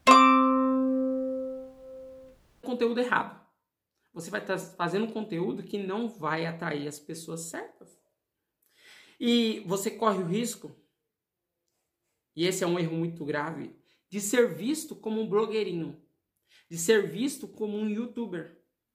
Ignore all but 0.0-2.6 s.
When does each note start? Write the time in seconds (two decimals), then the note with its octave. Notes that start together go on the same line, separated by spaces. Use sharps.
0.07 C4 D6